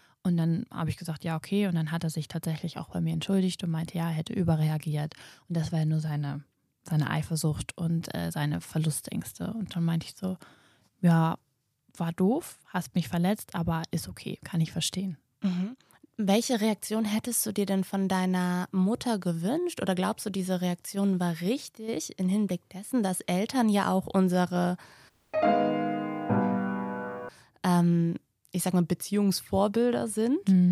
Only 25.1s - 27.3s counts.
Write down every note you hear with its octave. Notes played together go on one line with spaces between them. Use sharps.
D#5
D#3 G#3 B3 F5
B2 G3 B3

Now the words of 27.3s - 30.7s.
ähm, ich sag mal, Beziehungsvorbilder sind, mhm.